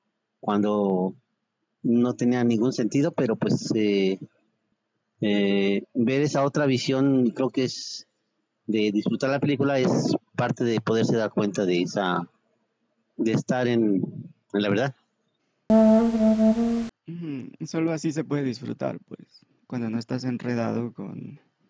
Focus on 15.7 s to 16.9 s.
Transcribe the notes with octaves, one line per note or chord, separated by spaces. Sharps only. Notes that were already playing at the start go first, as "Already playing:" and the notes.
Already playing: A3
A#3
A#3
A3
A3
A#3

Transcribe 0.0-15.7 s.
cuando no tenía ningún sentido, pero pues eh, eh, ver esa otra visión creo que es de disfrutar la película es parte de poderse dar cuenta de esa de estar en, la verdad.